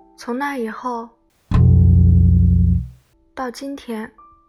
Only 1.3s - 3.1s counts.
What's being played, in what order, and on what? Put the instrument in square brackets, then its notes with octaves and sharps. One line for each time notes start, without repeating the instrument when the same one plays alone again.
[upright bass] B1 F2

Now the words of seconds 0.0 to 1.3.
从那以后